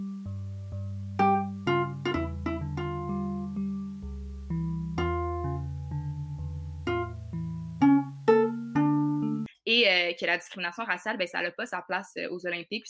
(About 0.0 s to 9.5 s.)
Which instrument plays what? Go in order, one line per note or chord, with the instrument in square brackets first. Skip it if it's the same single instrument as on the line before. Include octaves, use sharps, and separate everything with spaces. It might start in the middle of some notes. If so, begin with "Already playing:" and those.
Already playing: [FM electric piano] G3
G2
G2
[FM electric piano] G3 [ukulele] G4
[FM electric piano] C#3 [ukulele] F4
[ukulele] F4
[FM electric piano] E2 [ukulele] E4
[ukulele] E4
[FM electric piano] D3
[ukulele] F4
[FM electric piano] G3
G3
C#2
E3
[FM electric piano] E2 [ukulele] F4
[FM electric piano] C#3
D3
E2
[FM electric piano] A2 [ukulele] F4
[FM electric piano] E3
[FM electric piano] C#3 [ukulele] C#4
[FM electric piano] A#3 [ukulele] A4
[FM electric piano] D3 [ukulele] D4
[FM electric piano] A3